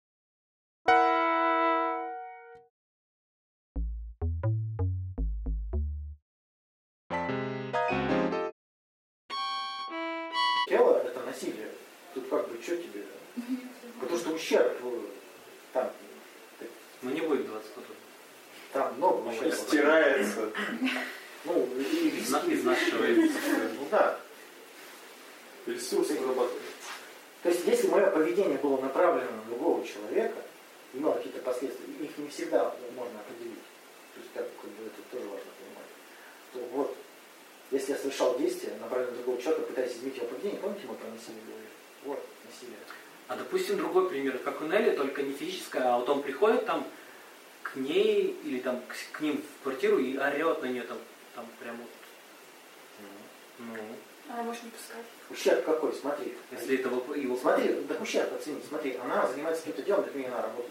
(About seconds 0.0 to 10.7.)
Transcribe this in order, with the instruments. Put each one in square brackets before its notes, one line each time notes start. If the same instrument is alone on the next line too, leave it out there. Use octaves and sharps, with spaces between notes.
[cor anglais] E4 [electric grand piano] A#4 F#5
[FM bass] A1
E2
A2
F#2
G#1
G#1
D2
[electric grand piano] F2 C4 D5 A5 B6
C3 G#3
B4 D#5 F5 A#5 D#6 G#6
C#2 C4 F#4 F#5 D#7
F3 G#3 C4 C#4 D#4 G4
F4 G4 A4 D#5
[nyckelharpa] G5 C#6
E4
B5 C#6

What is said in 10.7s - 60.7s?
тело– это насилие. Тут как бы, что тебе? Потому что ущерб, э, там, Ну, не будет 20 года. Там много Ну, ущерба. стирается. Ну, и Изнашивается. Ну да. Ресурсы зарабатывать. То есть, если мое поведение было направлено на другого человека, имело какие-то последствия, их не всегда можно определить. То есть, как, как бы, это тоже важно понимать. То вот, если я совершал действие, направленное на другого человека, пытаясь изменить его поведение, помните, мы про насилие говорили? Вот, насилие. А допустим, другой пример, как у Нелли, только не физическое, а вот он приходит там к ней или там к, к ним в квартиру и орет на нее там, там прям вот. Ну, Она может не пускать. Ущерб какой, смотри. если это его, Смотри, так ущерб оцени, смотри, она занимается каким-то делом, так мне она работу